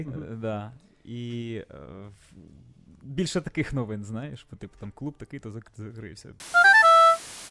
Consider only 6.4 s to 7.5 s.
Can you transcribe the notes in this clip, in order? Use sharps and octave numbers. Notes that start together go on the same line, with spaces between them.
F5
G5
A5
E5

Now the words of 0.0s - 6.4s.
Mm-hmm. Да. І більше таких новин, знаєш, типу там клуб такий, то закрився.